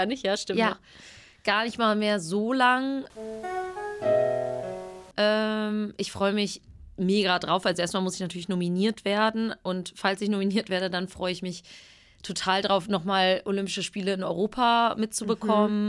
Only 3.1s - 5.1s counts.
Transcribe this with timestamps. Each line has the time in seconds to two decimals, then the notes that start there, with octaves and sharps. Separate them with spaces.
3.16 A3
3.44 F#4
3.76 G#4
4.02 B2 G#4 D#5 E5
4.63 F#3